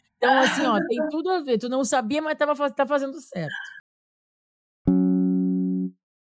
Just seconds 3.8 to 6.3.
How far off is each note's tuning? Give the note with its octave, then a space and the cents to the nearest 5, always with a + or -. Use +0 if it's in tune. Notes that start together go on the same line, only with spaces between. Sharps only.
F#3 +0 C#4 +0